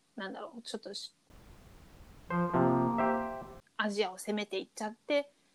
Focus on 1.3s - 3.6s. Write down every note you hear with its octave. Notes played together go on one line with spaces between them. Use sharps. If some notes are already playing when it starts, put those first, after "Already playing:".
F3 C5
C3 F3 A#3
G4 C5 E5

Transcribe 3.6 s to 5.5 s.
アジアを攻めていっちゃって